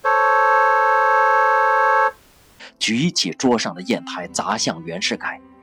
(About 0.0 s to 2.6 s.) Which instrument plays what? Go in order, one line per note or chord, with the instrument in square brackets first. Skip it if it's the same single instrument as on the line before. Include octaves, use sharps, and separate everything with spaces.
[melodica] A4 C5 C#5